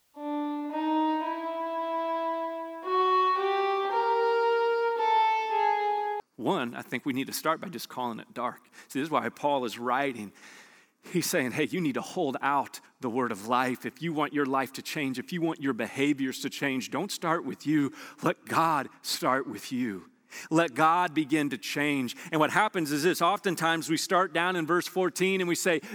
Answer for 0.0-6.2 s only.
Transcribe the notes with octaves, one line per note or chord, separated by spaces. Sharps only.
D4
D#4
E4
F#4
G4
A#4
A4
G#4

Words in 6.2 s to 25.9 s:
One, I think we need to start by just calling it dark. See, this is why Paul is writing He's saying, hey, you need to hold out the word of life. If you want your life to change, if you want your behaviors to change, don't start with you. Let God start with you. Let God begin to change. And what happens is this oftentimes we start down in verse 14 and we say,